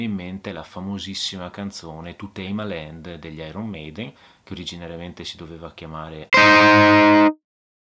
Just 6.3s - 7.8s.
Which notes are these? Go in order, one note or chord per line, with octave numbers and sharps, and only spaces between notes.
D#4 C5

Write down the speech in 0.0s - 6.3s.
in mente la famosissima canzone To Tame a Land degli Iron Maiden, che originariamente si doveva chiamare